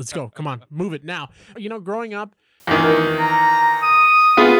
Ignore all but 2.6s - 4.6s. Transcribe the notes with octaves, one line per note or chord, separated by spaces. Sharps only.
E2 D#3
A#5
D#6
B3 F4 G#4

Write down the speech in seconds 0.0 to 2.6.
Let's go. Come on, move it now. You know, growing up,